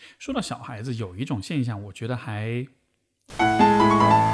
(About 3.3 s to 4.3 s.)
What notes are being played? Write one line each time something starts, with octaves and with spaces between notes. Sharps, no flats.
A2 F#5
G#3 A5
A2 B5
C#6
A1 B5
A5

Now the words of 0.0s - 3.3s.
说到小孩子，有一种现象，我觉得还